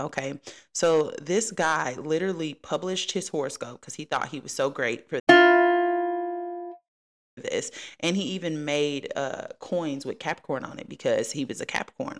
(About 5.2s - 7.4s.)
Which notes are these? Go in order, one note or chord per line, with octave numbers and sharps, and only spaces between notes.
E4 F4